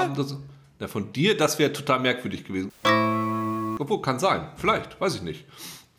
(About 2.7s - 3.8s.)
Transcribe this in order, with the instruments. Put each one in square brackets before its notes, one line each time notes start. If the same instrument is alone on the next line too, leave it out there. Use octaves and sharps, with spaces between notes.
[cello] A2 [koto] E4 [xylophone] C5 D6 A#6 [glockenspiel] C#6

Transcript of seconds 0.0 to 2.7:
Abend. Das, ja, von dir, das wäre total merkwürdig gewesen.